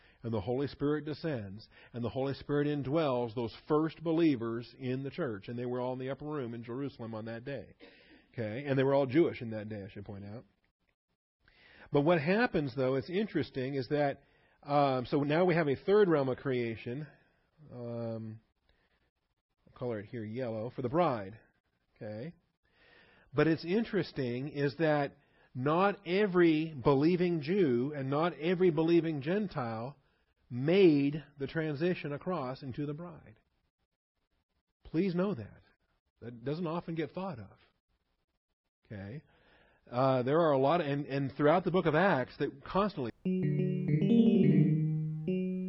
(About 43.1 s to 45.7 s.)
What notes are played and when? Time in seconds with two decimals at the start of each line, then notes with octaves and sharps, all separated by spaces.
43.25 F#3
43.43 D3
43.59 F#3
43.88 D3
43.93 D#3
44.02 G3
44.10 A#3
44.18 A3
44.26 G3
44.35 F#3
44.43 D3
44.51 D#3
45.28 F#3